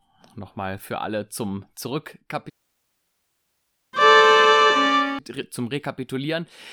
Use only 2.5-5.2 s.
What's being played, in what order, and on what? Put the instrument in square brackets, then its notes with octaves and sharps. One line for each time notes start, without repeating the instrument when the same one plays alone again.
[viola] A4 C5 [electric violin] D5
[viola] C#4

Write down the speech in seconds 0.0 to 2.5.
nochmal für alle zum Zurück